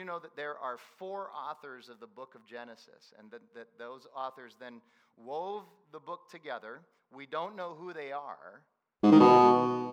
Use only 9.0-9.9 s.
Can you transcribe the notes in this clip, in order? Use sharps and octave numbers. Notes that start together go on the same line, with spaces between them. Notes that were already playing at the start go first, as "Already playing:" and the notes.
G#2
D#3
B2